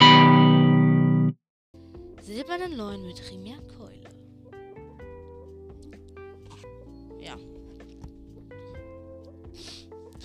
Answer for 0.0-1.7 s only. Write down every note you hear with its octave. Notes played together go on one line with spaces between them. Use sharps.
B1 D#3 B3 G4 B5